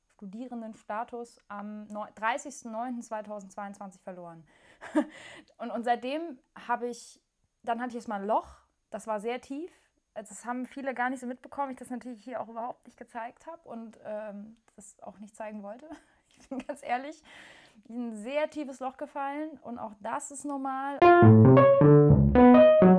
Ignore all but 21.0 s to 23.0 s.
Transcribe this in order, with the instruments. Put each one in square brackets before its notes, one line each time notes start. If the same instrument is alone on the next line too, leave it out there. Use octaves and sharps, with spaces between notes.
[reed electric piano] F4
A2
C3
C#5
D3
C#2
B3
D#5
F#3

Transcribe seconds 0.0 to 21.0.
Studierendenstatus am 30.09.2022 verloren. und, und seitdem habe ich, dann hatte ich erstmal ein Loch, das war sehr tief. Das haben viele gar nicht so mitbekommen, ich das natürlich hier auch überhaupt nicht gezeigt habe und ähm, das auch nicht zeigen wollte. Ich bin ganz ehrlich, in ein sehr tiefes Loch gefallen und auch das ist normal.